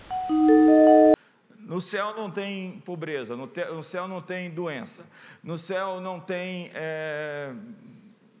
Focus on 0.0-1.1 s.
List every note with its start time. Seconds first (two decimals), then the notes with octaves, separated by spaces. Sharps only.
0.11 F#5
0.29 D#4
0.49 A4
0.68 D#5
0.87 F#5